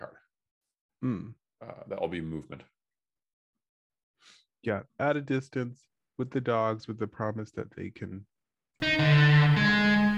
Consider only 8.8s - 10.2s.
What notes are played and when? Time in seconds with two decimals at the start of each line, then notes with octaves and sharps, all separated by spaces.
8.82 D#4
8.99 D3
9.57 G#3